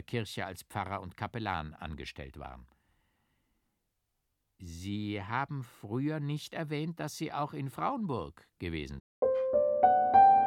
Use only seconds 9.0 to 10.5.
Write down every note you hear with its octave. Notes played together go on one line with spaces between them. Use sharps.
C5
D5
F#5
G5